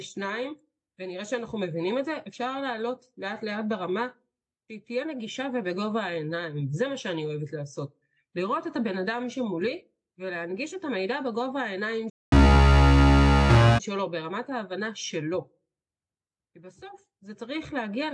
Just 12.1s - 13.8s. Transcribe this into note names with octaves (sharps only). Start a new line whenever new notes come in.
C#2 C#3
A#2